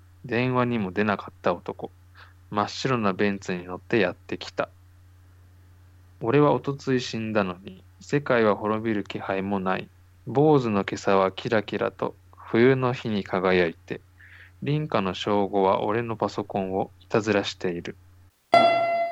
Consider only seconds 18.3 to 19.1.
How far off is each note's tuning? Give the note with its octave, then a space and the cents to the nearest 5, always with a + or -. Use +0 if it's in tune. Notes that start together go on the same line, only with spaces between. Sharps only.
F5 -45